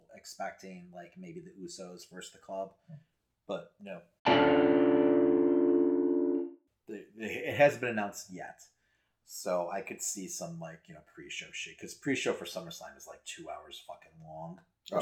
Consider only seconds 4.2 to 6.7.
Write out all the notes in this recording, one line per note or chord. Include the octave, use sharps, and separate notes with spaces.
C#4 D4 F4 A4 D5 A5